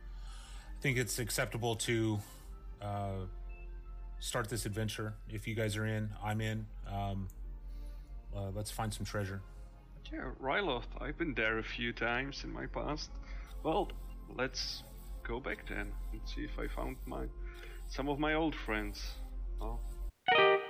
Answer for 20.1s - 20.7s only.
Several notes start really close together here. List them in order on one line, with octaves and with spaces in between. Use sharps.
F#5 A#4 D#5 G4